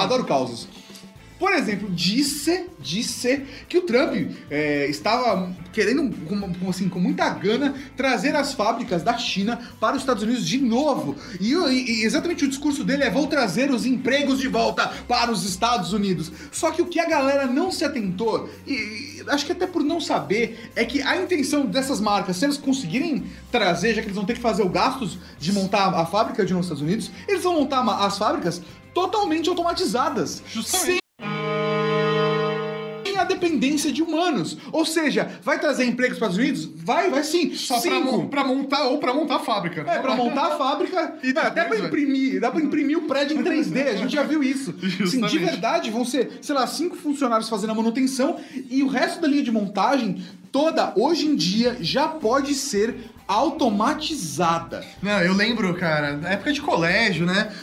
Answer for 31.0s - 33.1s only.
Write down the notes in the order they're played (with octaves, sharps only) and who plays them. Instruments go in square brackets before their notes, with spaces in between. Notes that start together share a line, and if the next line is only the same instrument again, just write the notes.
[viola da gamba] D#3 G#3 A4